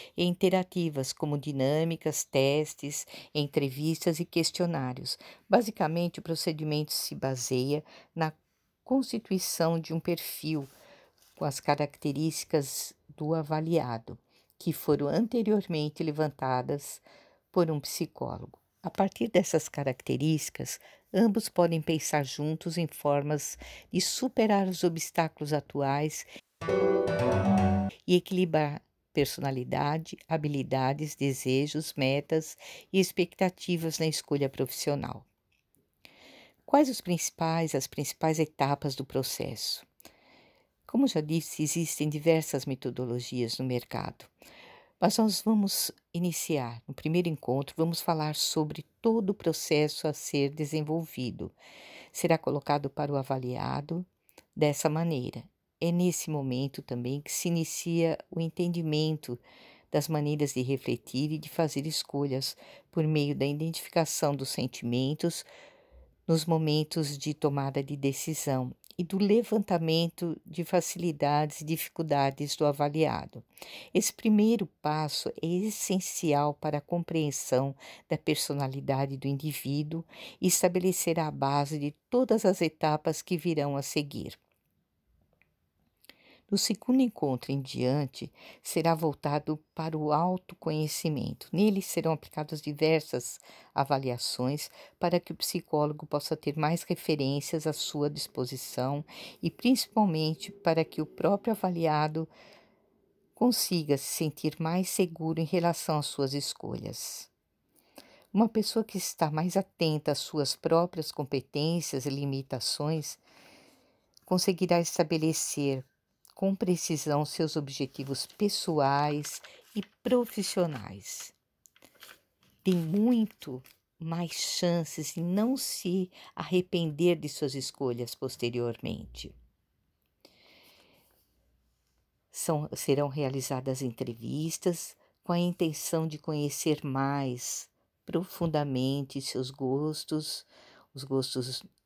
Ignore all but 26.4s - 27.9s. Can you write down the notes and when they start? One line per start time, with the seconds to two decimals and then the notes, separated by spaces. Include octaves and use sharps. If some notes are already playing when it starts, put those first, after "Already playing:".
26.61 E3
26.68 F#3 G4 B4
26.81 E4 G4
26.93 B4 D5
27.06 E3 B4 D5
27.19 B2
27.25 C#5 E5
27.32 G2
27.45 A#2 D5 F#5
27.58 F#2